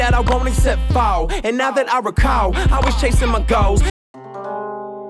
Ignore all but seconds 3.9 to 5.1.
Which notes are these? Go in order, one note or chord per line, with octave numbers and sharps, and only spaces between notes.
C3
A3
G3
G#3